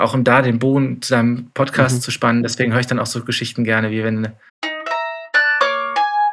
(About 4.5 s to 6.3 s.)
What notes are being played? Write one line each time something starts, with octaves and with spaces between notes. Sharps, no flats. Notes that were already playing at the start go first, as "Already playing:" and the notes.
D#4
E5 A#5
D5 A5 F#6
A#3 C#5 D6 F6
G#5